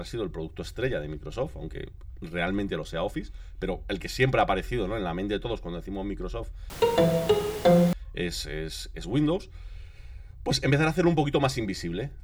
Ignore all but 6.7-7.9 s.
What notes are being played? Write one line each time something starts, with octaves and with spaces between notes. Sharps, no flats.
A#4
E3
G#4
F3